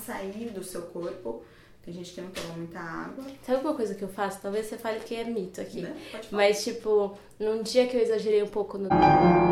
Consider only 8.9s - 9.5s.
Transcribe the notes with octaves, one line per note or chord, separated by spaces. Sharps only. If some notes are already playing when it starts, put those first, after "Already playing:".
Already playing: G#1 G#2 F3 G5
G#1 G5
F3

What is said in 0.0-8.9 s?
sair do seu corpo tem gente que não toma muita água. Sabe uma coisa que eu faço? Talvez você fale que é mito aqui. Né? Mas, tipo, num dia que eu exagerei um pouco no